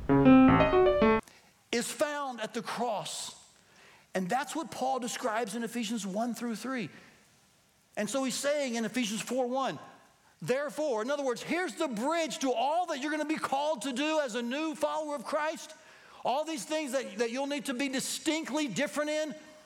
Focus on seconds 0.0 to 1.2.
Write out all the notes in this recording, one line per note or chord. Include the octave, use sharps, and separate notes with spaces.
C#3
C4
A1
D#5
F#4
D5
A3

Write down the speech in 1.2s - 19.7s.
is found at the cross. And that's what Paul describes in Ephesians 1 through 3. And so he's saying in Ephesians 4 1, therefore, in other words, here's the bridge to all that you're going to be called to do as a new follower of Christ. All these things that, that you'll need to be distinctly different in